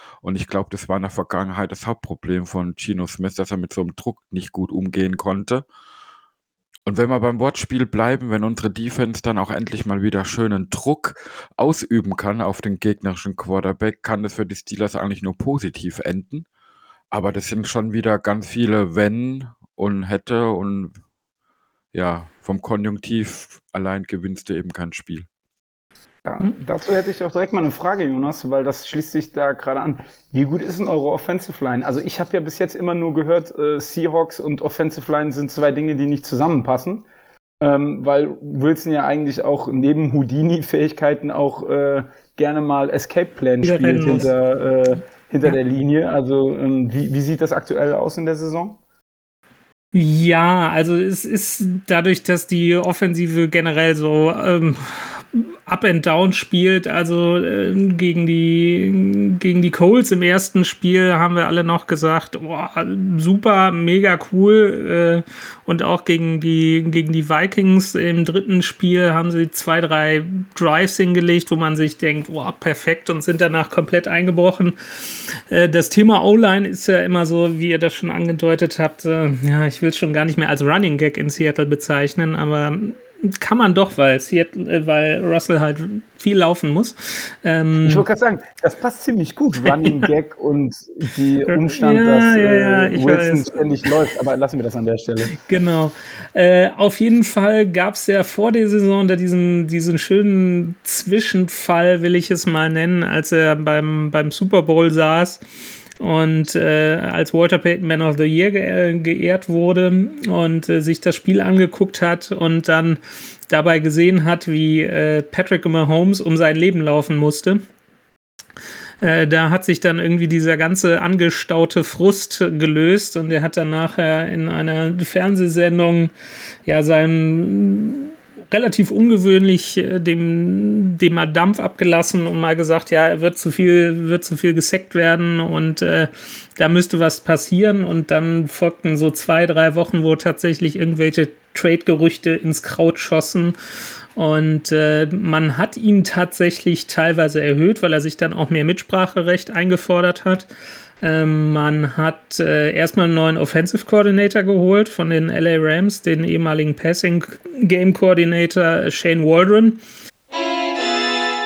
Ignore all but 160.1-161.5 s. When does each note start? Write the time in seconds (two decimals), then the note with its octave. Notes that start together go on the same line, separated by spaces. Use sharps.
160.31 C#4 E4 F4
160.78 B3 F4 G#4 E6 A6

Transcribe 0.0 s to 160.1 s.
Und ich glaube, das war in der Vergangenheit das Hauptproblem von Gino Smith, dass er mit so einem Druck nicht gut umgehen konnte. Und wenn wir beim Wortspiel bleiben, wenn unsere Defense dann auch endlich mal wieder schönen Druck ausüben kann auf den gegnerischen Quarterback, kann das für die Steelers eigentlich nur positiv enden. Aber das sind schon wieder ganz viele Wenn und hätte und ja, vom Konjunktiv allein gewinnst du eben kein Spiel. Ja, hm? dazu hätte ich auch direkt mal eine Frage, Jonas, weil das schließt sich da gerade an. Wie gut ist denn eure Offensive Line? Also ich habe ja bis jetzt immer nur gehört, äh, Seahawks und Offensive Line sind zwei Dinge, die nicht zusammenpassen. Ähm, weil Wilson ja eigentlich auch neben Houdini-Fähigkeiten auch äh, gerne mal Escape Plan spielt hinter, äh, hinter ja. der Linie. Also ähm, wie, wie sieht das aktuell aus in der Saison? Ja, also es ist dadurch, dass die Offensive generell so ähm, Up and Down spielt. Also äh, gegen die gegen die Coles im ersten Spiel haben wir alle noch gesagt, boah, super, mega cool. Äh, und auch gegen die gegen die Vikings im dritten Spiel haben sie zwei, drei Drives hingelegt, wo man sich denkt, boah, perfekt und sind danach komplett eingebrochen. Äh, das Thema O-Line ist ja immer so, wie ihr das schon angedeutet habt. Äh, ja, ich will es schon gar nicht mehr als Running Gag in Seattle bezeichnen, aber kann man doch, weil, Seattle, äh, weil Russell halt viel laufen muss. Ähm, ich wollte gerade sagen, das passt ziemlich gut, Running Gag und die Umstand, ja, dass ja, ja, äh, Wilson weiß. ständig läuft. Aber lassen wir das an der Stelle. Genau. Äh, auf jeden Fall gab es ja vor der Saison da diesen, diesen schönen Zwischenfall, will ich es mal nennen, als er beim, beim Super Bowl saß und äh, als Walter Payton Man of the Year ge äh, geehrt wurde und äh, sich das Spiel angeguckt hat und dann dabei gesehen hat, wie äh, Patrick Mahomes um sein Leben laufen musste. Äh, da hat sich dann irgendwie dieser ganze angestaute Frust gelöst und er hat dann nachher in einer Fernsehsendung ja seinen relativ ungewöhnlich äh, dem, dem mal Dampf abgelassen und mal gesagt, ja, er wird zu viel, wird zu viel gesackt werden und äh, da müsste was passieren. Und dann folgten so zwei, drei Wochen, wo tatsächlich irgendwelche Trade-Gerüchte ins Kraut schossen. Und äh, man hat ihn tatsächlich teilweise erhöht, weil er sich dann auch mehr Mitspracherecht eingefordert hat. Ähm, man hat äh, erstmal einen neuen Offensive Coordinator geholt von den LA Rams, den ehemaligen Passing Game Coordinator Shane Waldron,